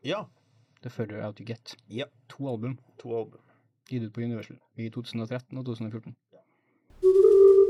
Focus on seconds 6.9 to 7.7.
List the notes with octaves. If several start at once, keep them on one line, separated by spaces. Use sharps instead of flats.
F#4
G4
A4
G4
G4